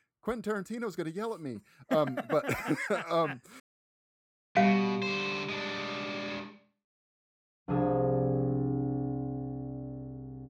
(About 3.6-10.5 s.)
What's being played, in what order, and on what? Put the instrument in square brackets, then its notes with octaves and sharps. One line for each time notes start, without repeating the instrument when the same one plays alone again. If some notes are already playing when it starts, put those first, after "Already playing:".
[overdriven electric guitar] B2 [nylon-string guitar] G3 [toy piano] F5
[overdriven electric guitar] D3 C5
G#3 D4
[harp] C2 F3 D4 G#4 E6 E7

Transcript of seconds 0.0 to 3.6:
Quentin Tarantino's gonna yell at me. Um, but um,